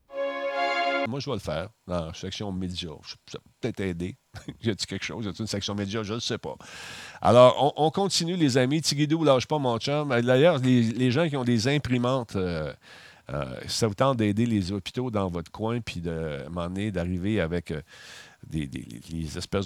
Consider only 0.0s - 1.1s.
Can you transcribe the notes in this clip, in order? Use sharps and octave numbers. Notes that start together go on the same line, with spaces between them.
C#4 F4 G#4 C#5
C#5 F5